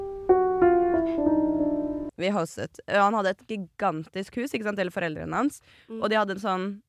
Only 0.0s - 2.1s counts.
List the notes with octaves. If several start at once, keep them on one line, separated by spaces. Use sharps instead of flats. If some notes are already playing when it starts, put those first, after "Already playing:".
Already playing: G4
F#4
F4
E4
D4
D#4
D4